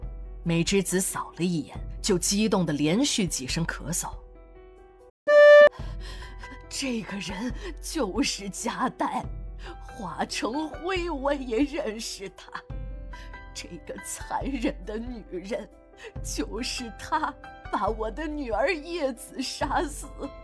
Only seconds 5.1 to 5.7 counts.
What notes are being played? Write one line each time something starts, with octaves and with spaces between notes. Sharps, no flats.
D5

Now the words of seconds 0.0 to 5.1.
美之子扫了一眼，就激动的连续几声咳嗽。